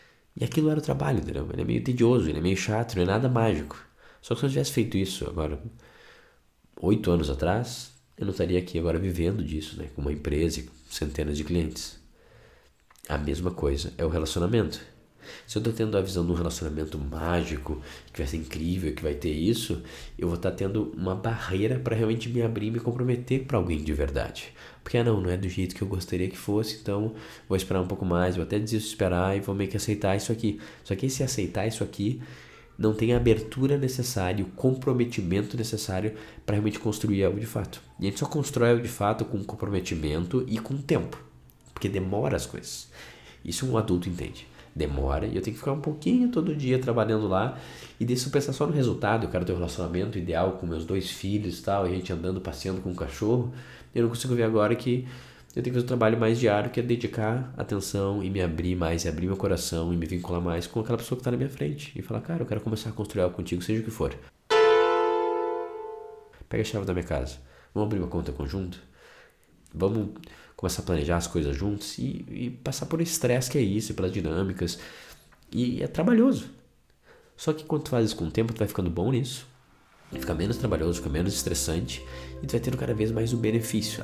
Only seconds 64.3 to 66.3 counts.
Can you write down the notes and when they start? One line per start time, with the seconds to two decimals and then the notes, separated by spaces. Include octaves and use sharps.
64.50 F4 G#4 A4 B4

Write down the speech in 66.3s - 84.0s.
Pega a chave da minha casa. Vamos abrir uma conta conjunta? Vamos começar a planejar as coisas juntos e, e passar por estresse que é isso, pelas dinâmicas. E é trabalhoso. Só que quando tu faz isso com o tempo, tu vai ficando bom nisso, fica menos trabalhoso, fica menos estressante e tu vai tendo cada vez mais o benefício.